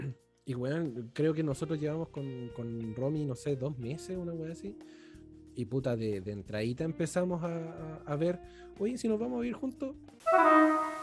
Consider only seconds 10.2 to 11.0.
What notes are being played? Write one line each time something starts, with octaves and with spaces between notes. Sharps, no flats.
E5
F#4
E4
D#4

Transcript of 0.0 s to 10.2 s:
Y weón, creo que nosotros llevamos con, con Romy, no sé, dos meses, una weá así. Y puta, de, de entradita empezamos a, a- ver, oye, si nos vamos a vivir juntos,